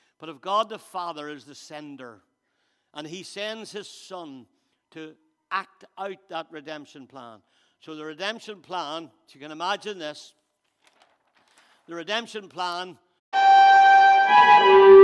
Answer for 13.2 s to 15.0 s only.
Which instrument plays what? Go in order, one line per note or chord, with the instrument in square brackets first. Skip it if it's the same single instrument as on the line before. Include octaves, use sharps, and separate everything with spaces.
[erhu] G5
[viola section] G#5 B5
G4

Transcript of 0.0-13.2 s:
But if God the Father is the sender, and He sends His Son to act out that redemption plan. So the redemption plan, you can imagine this, the redemption plan